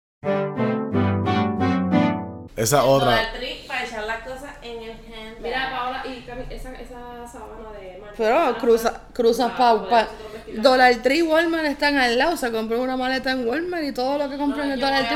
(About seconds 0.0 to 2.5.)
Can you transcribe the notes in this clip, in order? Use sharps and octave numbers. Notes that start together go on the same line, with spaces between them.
D3 G3 D4
B2 A3 C4
G2 E3 G3 B3
A2 G3 D4 F#4
F#2 F#3 C4 F#4
A2 E3 B3 D4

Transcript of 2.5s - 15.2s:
esa otra. Dollar Tree para echar las cosas en el hand. Mira, Paola, y Cami, esa, esa sábana de marca. Pero cruza, cruzas Ah, pa, podemos pa- nosotros investigar. Dollar Tree y Walmart están al lado. Se compró una maleta en Walmart y todo lo que compré en el Dollar Tree